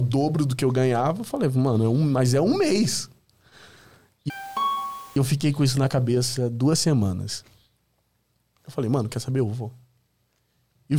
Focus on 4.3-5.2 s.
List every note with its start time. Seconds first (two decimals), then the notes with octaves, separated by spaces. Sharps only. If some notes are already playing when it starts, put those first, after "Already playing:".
Already playing: G5
4.57 C#6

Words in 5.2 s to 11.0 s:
eu fiquei com isso na cabeça duas semanas. Eu falei, mano, quer saber? Eu vou. E